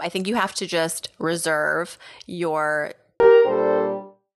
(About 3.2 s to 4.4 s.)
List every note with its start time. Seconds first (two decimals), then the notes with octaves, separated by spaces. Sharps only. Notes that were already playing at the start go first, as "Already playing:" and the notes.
Already playing: G4 A#4
3.45 A#2 G3 D4 A4 C5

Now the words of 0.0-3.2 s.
I think you have to just reserve your